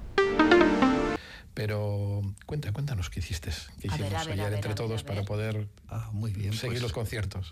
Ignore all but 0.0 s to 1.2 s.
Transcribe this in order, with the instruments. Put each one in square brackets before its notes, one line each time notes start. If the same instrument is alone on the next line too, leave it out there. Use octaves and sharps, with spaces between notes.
[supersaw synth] A2 G3 A#3 D4 A4 [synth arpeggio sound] G4
[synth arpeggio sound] D#4
F4
D#4
[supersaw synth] D#3 A3 D4 F4 A4 [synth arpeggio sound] C4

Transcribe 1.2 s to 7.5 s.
pero cuenta, cuéntanos qué hiciste, qué hicimos ver, ayer ver, entre todos para poder Ah, muy bien. seguir pues- los conciertos.